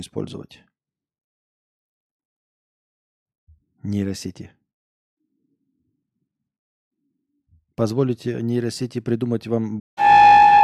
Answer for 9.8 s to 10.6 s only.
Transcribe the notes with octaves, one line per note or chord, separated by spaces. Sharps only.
G#5 A5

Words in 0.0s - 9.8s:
использовать нейросети? Позволите нейросети придумать вам